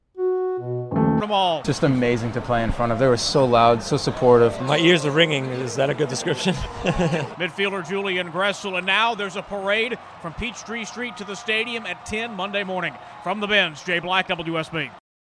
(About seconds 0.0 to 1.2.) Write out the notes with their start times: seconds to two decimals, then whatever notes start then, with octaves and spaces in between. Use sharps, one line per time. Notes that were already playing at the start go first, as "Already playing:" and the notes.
0.17 F#4
0.59 B2
0.91 D#1 F3 A3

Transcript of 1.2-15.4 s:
them all. Just amazing to play in front of. They were so loud, so supportive. My ears are ringing. Is that a good description? Midfielder Julian Gressel, and now there's a parade from Peachtree Street to the stadium at 10 Monday morning. From the bench, Jay Black, WSB.